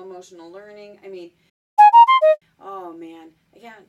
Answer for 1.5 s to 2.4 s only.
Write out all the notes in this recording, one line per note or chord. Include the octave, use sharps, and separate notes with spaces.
G#5
A#5
C6
D#5